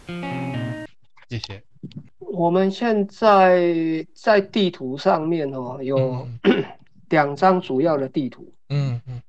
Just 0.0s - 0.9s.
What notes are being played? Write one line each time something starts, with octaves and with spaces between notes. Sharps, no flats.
F3
C#4
C3
A#2 D#4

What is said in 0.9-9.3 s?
谢谢。我们现在在地图上面哦，有两张主要的地图。嗯嗯。